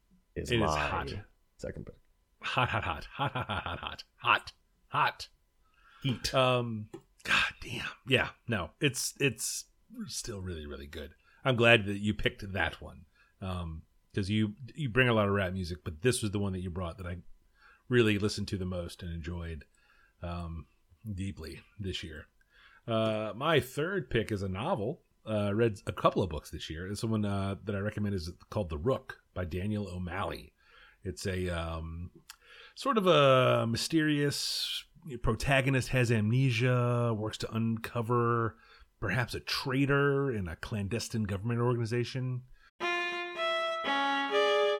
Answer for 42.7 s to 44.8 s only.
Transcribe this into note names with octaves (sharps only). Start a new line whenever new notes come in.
F4
E5
C#4
G#4 D5